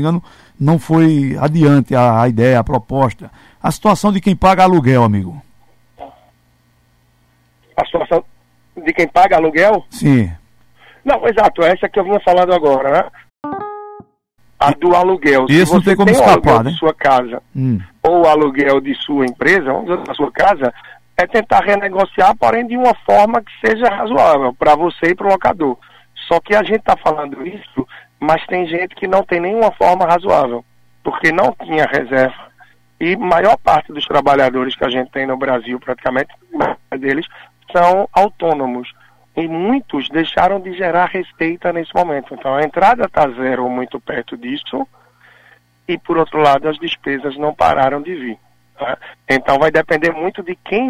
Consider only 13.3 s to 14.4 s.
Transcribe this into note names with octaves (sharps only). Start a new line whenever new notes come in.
D4
G4
G#4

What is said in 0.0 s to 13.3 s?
engano, não foi adiante a, a, ideia, a proposta. A situação de quem paga aluguel, amigo. A situação de quem paga aluguel? Sim. Não, exato, essa que eu vinha falando agora, né?